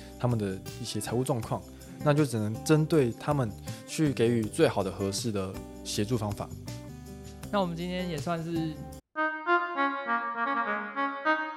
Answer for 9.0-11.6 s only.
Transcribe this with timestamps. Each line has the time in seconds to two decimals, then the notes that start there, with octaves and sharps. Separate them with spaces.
9.17 D#4
9.47 F4
9.77 C#4
10.07 A#3
10.36 A#3
10.46 C#4
10.55 A#3
10.66 G#3
10.96 C#4
11.26 D#4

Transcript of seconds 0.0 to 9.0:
他们的一些财务状况，那就只能针对他们去给予最好的合适的协助方法。那我们今天也算是